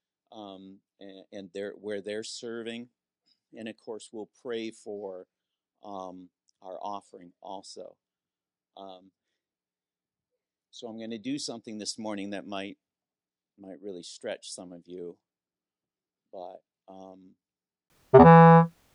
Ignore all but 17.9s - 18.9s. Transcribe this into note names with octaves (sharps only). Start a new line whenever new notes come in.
C3
E2
E3